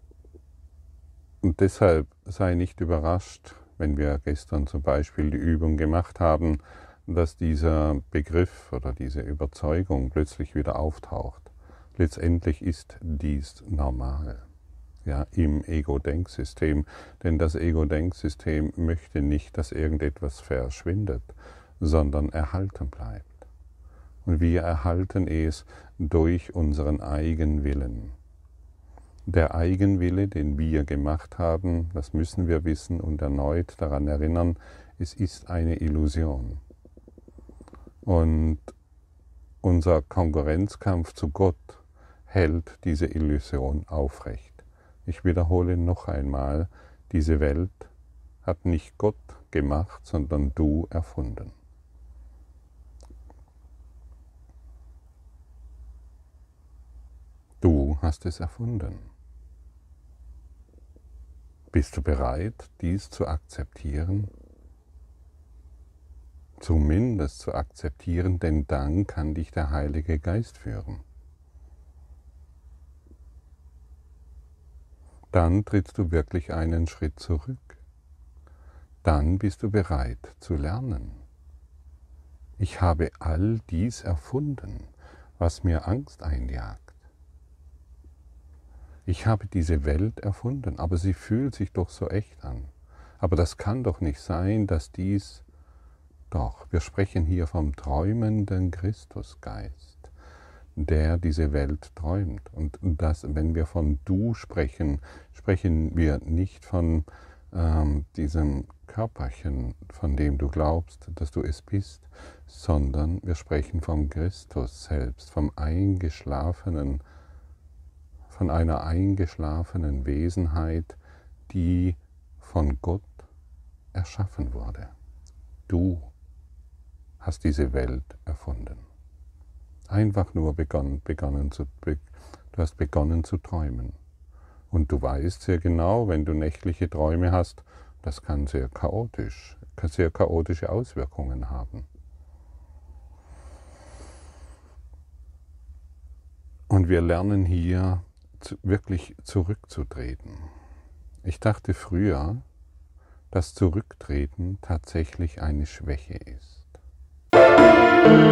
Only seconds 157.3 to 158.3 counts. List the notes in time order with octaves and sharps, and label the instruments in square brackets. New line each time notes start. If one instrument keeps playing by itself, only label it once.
[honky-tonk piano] F4 A4 C5 D5 E5
A#3 E4 F4
D#3 A3